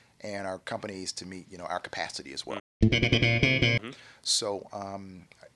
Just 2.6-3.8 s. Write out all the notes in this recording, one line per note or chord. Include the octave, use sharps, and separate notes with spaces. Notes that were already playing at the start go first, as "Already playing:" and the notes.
A2
A#2
A#2
A2
A#2
C3
A#2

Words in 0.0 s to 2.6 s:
and our companies to meet you know our capacity as well.